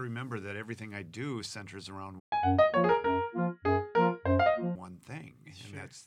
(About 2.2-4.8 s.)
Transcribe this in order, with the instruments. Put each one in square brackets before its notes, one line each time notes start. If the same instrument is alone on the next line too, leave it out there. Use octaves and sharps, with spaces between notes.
[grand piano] G#5
[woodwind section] F#2 [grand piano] F#5
[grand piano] D#5
[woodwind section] F3 A#3 F4 [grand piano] C#5
[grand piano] G#4
A#4
[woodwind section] F#2 [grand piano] A#4
[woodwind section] F3 A#3 F4
[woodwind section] F#2 [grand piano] G#4
[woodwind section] F3 A#3 F4 [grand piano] A#4
[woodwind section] F#2 [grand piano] C5
[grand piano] F5
D#5
[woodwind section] F3 A#3 F4